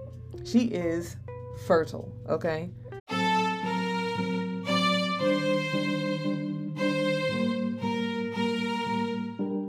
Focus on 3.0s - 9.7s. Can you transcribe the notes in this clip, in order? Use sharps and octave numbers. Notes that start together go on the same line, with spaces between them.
A2 F#3 C4 A4
A2 F#3 C4 A#4
A2 F#3 C4
A2 F#3 C4 D5
D#3 G3 D4 C5
D#3 G3 D4
D#3 G3 D4
D#3 G3 D4 C5
A2 G3 A#3
A2 G3 A#3 A#4
A2 G3 A#3 A#4
A2 G3 A#3
G3 D4 G4 A#4